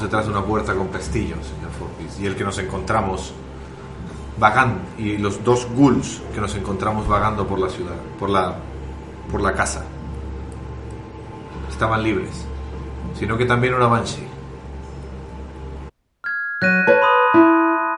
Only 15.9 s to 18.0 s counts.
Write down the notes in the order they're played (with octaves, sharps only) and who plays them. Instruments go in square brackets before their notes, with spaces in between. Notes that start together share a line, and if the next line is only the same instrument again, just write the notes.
[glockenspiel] F6 G#6
[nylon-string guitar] F#3 [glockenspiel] F#6 A#6 D#7
[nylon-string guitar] B4 C#5 [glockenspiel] A5
[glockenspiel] B5 C6 D#6
[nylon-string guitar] E4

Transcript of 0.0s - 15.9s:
detrás de una puerta con pestillos, señor Forbis, y el que nos encontramos vagando, y los dos ghouls que nos encontramos vagando por la ciudad, por la, por la casa, estaban libres, sino que también una banshee.